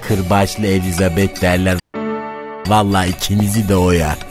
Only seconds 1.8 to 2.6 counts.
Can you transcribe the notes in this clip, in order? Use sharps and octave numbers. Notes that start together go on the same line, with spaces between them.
A3 D4 A4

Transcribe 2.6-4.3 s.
Vallahi ikinizi de oyar.